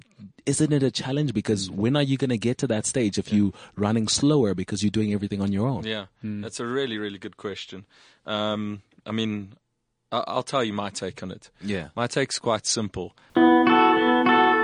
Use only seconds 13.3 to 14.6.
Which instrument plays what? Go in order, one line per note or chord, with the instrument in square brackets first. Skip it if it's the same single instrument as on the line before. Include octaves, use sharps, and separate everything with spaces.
[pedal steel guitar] B3 [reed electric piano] E4
[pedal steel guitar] F#4 A4
B3
F#4 A4